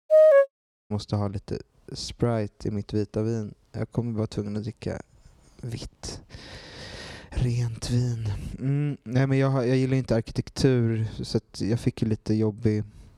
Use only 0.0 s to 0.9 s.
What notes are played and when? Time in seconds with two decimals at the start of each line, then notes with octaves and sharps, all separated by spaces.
0.11 D#5
0.32 C#5